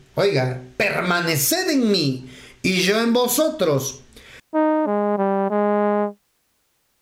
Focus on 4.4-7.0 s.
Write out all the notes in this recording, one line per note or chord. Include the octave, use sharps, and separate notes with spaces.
D#4
G#3
G3
G#3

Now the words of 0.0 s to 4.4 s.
Oiga, permaneced en mí y yo en vosotros.